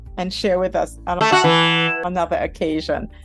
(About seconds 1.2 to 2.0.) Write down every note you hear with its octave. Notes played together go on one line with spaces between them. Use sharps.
A3
F#4
E3